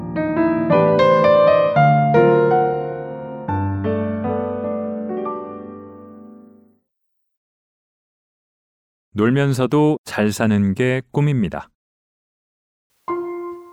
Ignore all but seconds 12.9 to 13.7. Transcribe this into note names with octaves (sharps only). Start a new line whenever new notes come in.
F4 C6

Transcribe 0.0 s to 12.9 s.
놀면서도 잘 사는 게 꿈입니다.